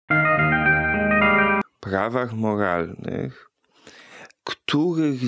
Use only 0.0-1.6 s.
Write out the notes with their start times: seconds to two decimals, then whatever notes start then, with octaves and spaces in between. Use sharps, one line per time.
0.10 D#3 F5
0.25 D#5
0.38 D#2 F5
0.52 G5
0.66 D#2 G5
0.94 G#3
1.11 D#5
1.21 G3 F5
1.38 G5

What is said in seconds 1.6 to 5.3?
prawach moralnych, których